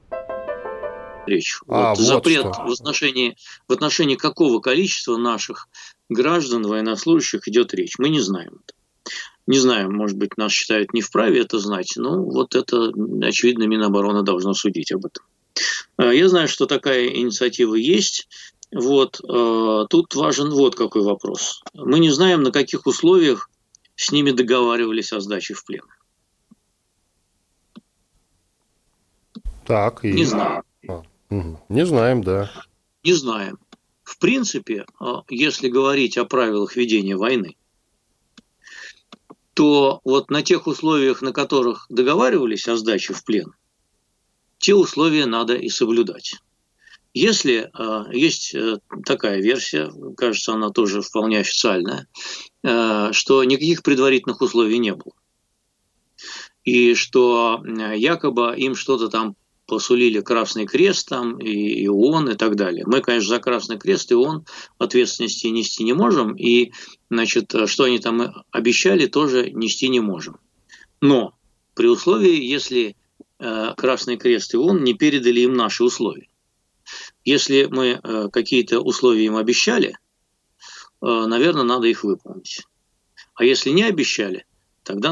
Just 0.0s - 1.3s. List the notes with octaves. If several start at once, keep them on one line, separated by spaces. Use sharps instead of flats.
C5 E5
C5 E5
B4 D5
A4 C5
B4 D5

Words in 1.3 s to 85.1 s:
речь? А, вот вот запрет что. в отношении, в отношении какого количества наших граждан, военнослужащих идет речь. Мы не знаем это. Не знаю, может быть, нас считают не вправе это знать, но вот это, очевидно, Минобороны должно судить об этом. Э, я знаю, что такая инициатива есть. Вот, э, тут важен вот какой вопрос. Мы не знаем, на каких условиях с ними договаривались о сдаче в плен. Так, и... Не знаем. А, Не знаем, да. Не знаем. В принципе, а, если говорить о правилах ведения войны, то вот на тех условиях, на которых договаривались о сдаче в плен, те условия надо и соблюдать. Если э, есть э, такая версия, кажется, она тоже вполне официальная, э, что никаких предварительных условий не было. И что якобы им что-то там посулили Красный Крест там, и, ООН и так далее. Мы, конечно, за Красный Крест и ООН ответственности нести не можем, и, значит, что они там обещали, тоже нести не можем. Но при условии, если э, Красный Крест и ООН не передали им наши условия. Если мы э, какие-то условия им обещали, э, наверное, надо их выполнить. А если не обещали, тогда,